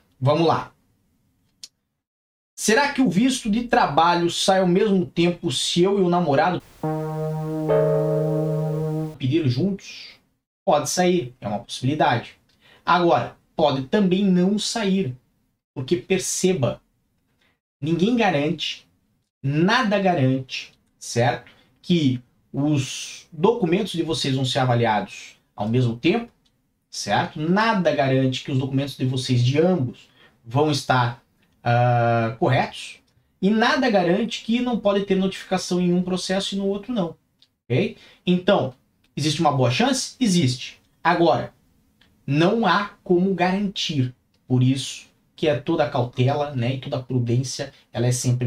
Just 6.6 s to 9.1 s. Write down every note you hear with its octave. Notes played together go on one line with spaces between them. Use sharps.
D#3
A4 C#5 D#5